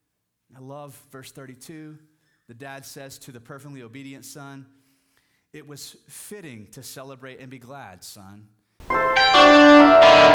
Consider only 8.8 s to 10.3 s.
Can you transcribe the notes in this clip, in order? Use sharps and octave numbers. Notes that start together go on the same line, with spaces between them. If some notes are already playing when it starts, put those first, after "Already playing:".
A4 C5 C6
G5
D4 F#4 C5
A#4 E5
D3 D#3 A#4 B5 C6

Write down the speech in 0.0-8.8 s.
I love verse 32. The dad says to the perfectly obedient son, It was fitting to celebrate and be glad, son.